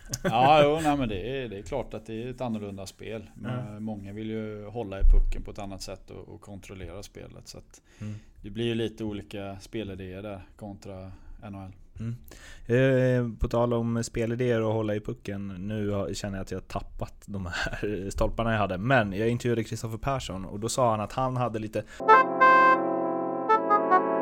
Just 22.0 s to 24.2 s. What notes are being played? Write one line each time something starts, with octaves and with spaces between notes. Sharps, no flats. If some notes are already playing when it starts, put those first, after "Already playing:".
Already playing: C#3 F#3 C4 E4
A4
C5
C5
C3 F#3 A3 C#4 E4 A4
G#4
F#4